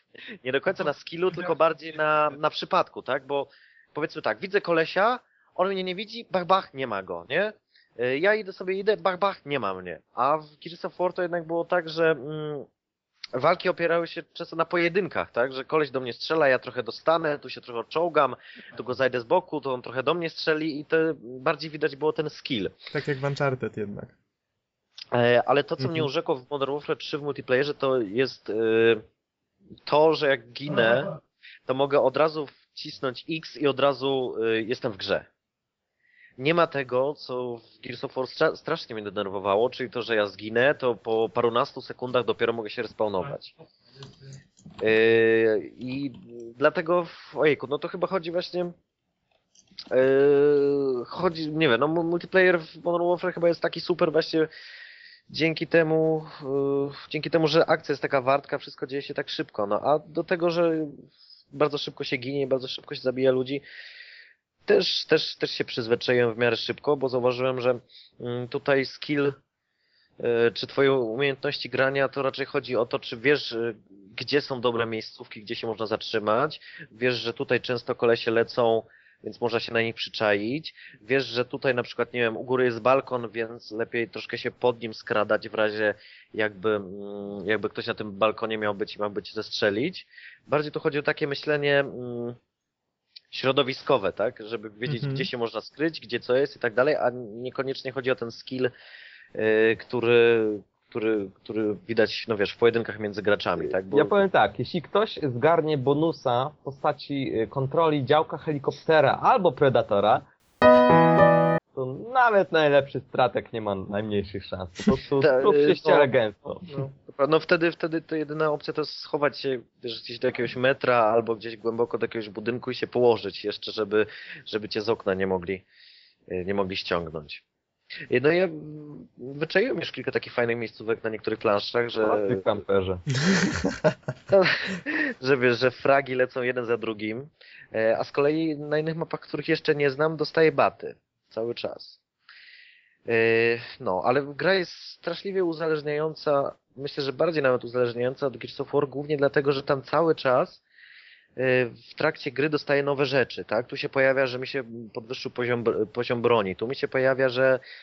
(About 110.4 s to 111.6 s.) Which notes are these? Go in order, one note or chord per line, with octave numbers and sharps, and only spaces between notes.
B3 D#5
E3
E3 D5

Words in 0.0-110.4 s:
Nie do końca na skillu, tylko bardziej na, na przypadku, tak? Bo powiedzmy tak, widzę kolesia, on mnie nie widzi, bach, bach, nie ma go, nie? Yy, ja idę sobie, idę, bach, bach, nie ma mnie. A w Gears of War to jednak było tak, że mm, walki opierały się często na pojedynkach, tak? Że koleś do mnie strzela, ja trochę dostanę, tu się trochę odczołgam, tu go zajdę z boku, to on trochę do mnie strzeli i to bardziej widać było ten skill. Tak jak w Uncharted jednak. E, ale to, co mhm. mnie urzekło w Modern Warfare 3 w multiplayerze, to jest yy, to, że jak ginę, to mogę od razu wcisnąć X i od razu yy, jestem w grze nie ma tego, co w Gears of War strasznie mnie denerwowało, czyli to, że ja zginę, to po parunastu sekundach dopiero mogę się respawnować. Yy, I dlatego, ojejku, no to chyba chodzi właśnie Yy, chodzi, nie wiem, no multiplayer w Modern Warfare chyba jest taki super właśnie dzięki temu, yy, dzięki temu, że akcja jest taka wartka, wszystko dzieje się tak szybko, no a do tego, że bardzo szybko się ginie, bardzo szybko się zabija ludzi, też, też, też się przyzwyczaiłem w miarę szybko, bo zauważyłem, że mm, tutaj skill e, czy twoje umiejętności grania, to raczej chodzi o to, czy wiesz, e, gdzie są dobre miejscówki, gdzie się można zatrzymać. Wiesz, że tutaj często kolesie lecą, więc można się na nich przyczaić. Wiesz, że tutaj na przykład, nie wiem, u góry jest balkon, więc lepiej troszkę się pod nim skradać w razie jakby, mm, jakby ktoś na tym balkonie miał być i miał być zestrzelić. Bardziej tu chodzi o takie myślenie, mm, środowiskowe, tak? Żeby wiedzieć, mhm. gdzie się można skryć, gdzie co jest i tak dalej, a niekoniecznie chodzi o ten skill, yy, który, który, który widać, no wiesz, w pojedynkach między graczami, tak? Bo... Ja powiem tak, jeśli ktoś zgarnie bonusa w postaci y, kontroli działka helikoptera albo predatora,